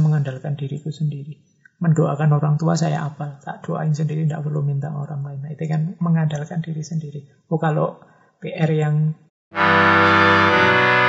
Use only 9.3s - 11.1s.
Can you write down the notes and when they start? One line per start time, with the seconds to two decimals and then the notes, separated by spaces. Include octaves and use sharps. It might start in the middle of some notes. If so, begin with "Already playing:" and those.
9.53 G2 E3 G3 B3
10.01 D5
10.48 B2 F#3 B3 D4